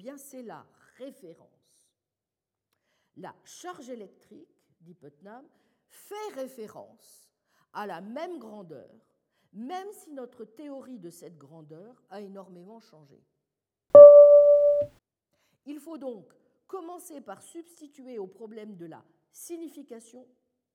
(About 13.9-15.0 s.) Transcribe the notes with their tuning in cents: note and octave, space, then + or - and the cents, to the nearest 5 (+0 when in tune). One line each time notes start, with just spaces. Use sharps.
D5 -15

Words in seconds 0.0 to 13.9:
bien c'est la référence. La charge électrique, dit Putnam, fait référence à la même grandeur, même si notre théorie de cette grandeur a énormément changé.